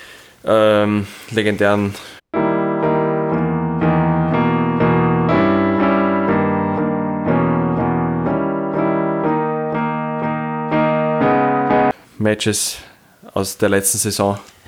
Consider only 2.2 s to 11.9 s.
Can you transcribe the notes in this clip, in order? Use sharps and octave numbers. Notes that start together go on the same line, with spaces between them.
D#3 G3 A#3 E4
D#3 G3 A#3 E4
E2 D#3 A#3
E2 D#3 A#3
E2 B2 A#3
E2 B2 A#3
G2 G3 C#4 E4
G2 G3 C#4 E4
G2 D#3 A#3
G2 D#3 A#3
E2 B2 A#3 C#4
E2 B2 A#3 C#4
D#3 G3 C#4 E4
D#3 G3 C#4 E4
D#3 A#3 D#4
D#3 A#3 D#4
D#3 A#3 D#4
D#3 A#3 D#4
C#3 G#3 B3 D#4
C#3 G#3 B3 D#4